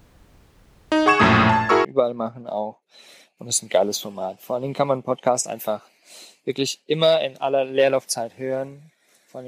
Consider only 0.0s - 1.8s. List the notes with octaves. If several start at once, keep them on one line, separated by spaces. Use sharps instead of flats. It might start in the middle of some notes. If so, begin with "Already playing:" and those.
D#4
G#4 F#5 C#6 G#6 E7
A#1 F#2 A2 A3 D#6
A5
E4 F#4 G#4 A#4 C#6 E6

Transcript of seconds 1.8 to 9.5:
überall machen auch. Und es ist ein geiles Format. Vor allen Dingen kann man einen Podcast einfach wirklich immer in aller Leerlaufzeit hören. Vor allen